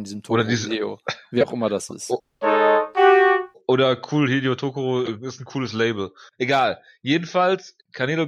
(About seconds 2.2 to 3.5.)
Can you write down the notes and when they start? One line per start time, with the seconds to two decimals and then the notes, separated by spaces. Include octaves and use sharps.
2.43 G#3 D#4 A4 C#5
2.97 F#4 G4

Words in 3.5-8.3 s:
Oder cool, Hideo Tokoro ist ein cooles Label. Egal. Jedenfalls, Canelo